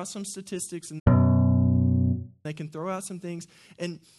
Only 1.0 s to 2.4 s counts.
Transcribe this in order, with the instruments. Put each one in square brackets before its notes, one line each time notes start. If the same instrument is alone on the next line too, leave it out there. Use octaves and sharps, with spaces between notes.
[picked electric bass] F#2 B2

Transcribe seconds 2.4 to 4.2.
they can throw out some things. And